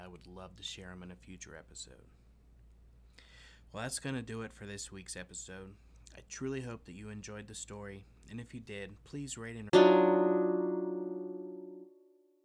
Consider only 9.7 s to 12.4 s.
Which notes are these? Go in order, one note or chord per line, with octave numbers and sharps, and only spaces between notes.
F#3 D4 D#4 F4